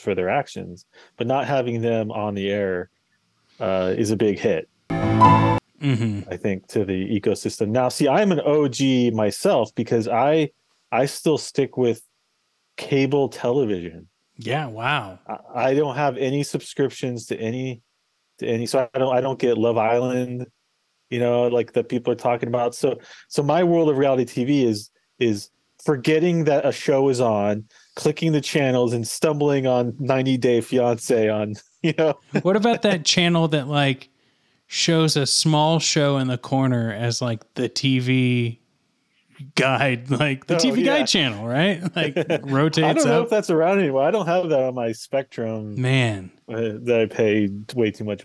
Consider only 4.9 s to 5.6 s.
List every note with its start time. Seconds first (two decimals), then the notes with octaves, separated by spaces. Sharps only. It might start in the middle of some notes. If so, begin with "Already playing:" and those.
Already playing: A1
5.02 A2
5.21 B5
5.25 A1 A5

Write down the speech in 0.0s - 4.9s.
for their actions. But not having them on the air uh, is a big hit.